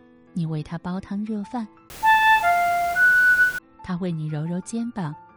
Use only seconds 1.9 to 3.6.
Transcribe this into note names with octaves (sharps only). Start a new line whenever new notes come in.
A5
F5
F#6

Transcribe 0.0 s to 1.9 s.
你为他煲汤热饭，